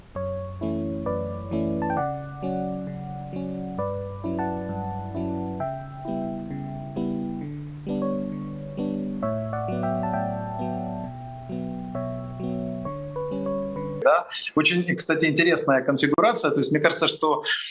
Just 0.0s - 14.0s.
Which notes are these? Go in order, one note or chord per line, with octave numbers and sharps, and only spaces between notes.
F#2 C#5
E3 A3 C#4 E4
F#2 B4 D5
E3 A3 C#4 E4
A5
G5
C#3 D5 F#5
F#3 C#4
C#3
F#3 C#4
G2 B4 D5
F#3 C#4 E4
F#5 A5
G2
F#3 C#4 E4
C#3 E5 G5
G3 B3 E4
C#3
G3 B3 E4
D3
G3 B3 D4
C#5
D3
G3 B3 D4
A2 C#5 E5
D5 F#5
F#3 B3
E5 G5
A5
A2 E5 G5
F#3 B3
B2
F#3 B3
B2 C#5 E5
F#3 B3
D3 C#5
B4
G3 C#4
C#5
D3 B4